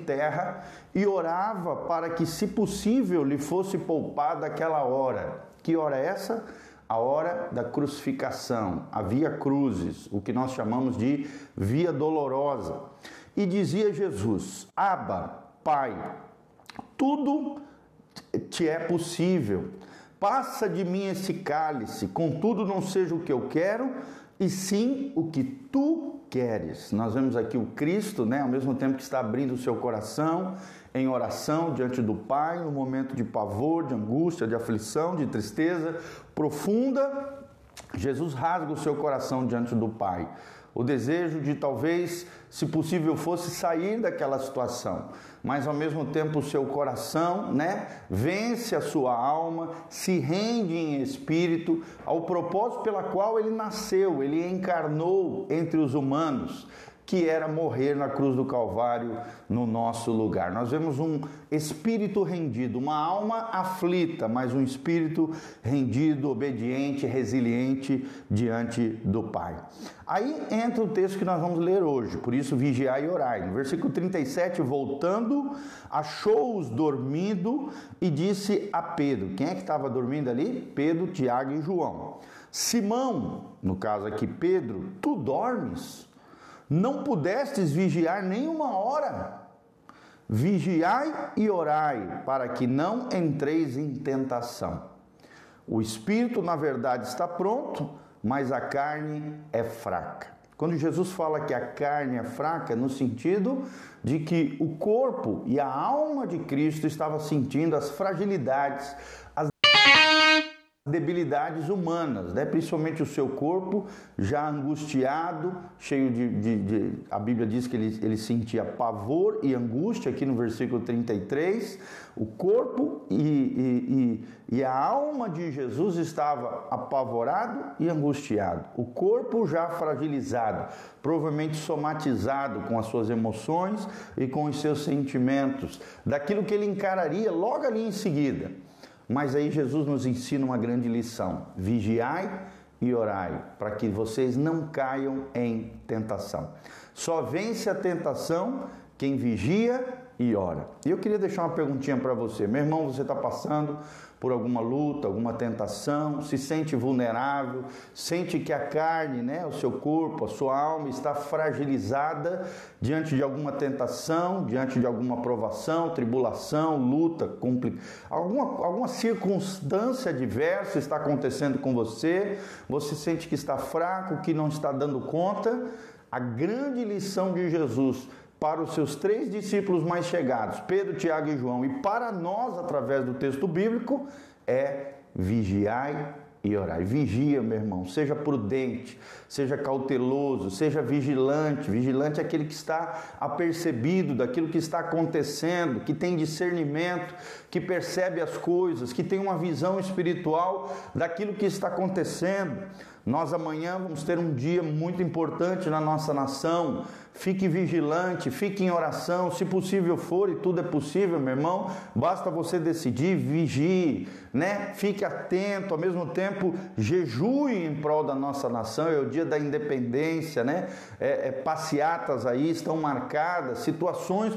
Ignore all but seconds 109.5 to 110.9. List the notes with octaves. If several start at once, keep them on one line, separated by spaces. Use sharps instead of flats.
D5
G#4
C#4
D#4